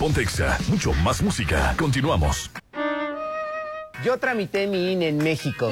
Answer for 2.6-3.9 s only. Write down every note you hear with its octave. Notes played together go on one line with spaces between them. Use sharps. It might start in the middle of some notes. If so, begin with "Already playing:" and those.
D4 D#4
D#5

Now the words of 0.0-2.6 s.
Pontexa, mucho más música. Continuamos.